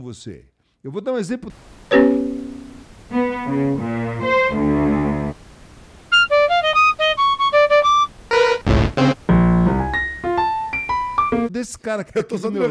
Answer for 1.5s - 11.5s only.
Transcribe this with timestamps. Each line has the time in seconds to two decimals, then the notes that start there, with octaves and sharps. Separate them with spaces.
1.91 B3 C#4 G4 B4 C#5
3.12 B3
3.46 C#3
3.78 A#2
4.26 C5
4.55 D2
6.11 F6
6.30 D5
6.49 F5
6.62 D#5
6.74 D#6
6.99 D#5
7.17 C#6
7.38 C#6
7.52 D5
7.69 D5
7.83 D6
8.31 A#4 B4
8.65 G1 C#2 A2
8.97 C#3 C4
9.29 A#1
9.66 C2
9.79 G#5
9.94 A#6
10.24 F4
10.37 A5
10.73 D7
10.89 B5
11.18 D6
11.32 A#3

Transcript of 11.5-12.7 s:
desse cara que Eu tô aqui do meu